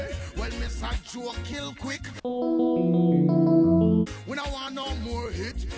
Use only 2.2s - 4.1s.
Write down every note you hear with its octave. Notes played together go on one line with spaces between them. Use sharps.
B3
E4
B3
F3
B3
D3
E4
E4
F2
A3